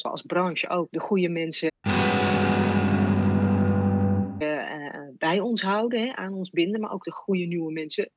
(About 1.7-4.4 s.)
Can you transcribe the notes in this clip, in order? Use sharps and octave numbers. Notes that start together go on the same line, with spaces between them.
G2 G#3 B3 C#4 F#4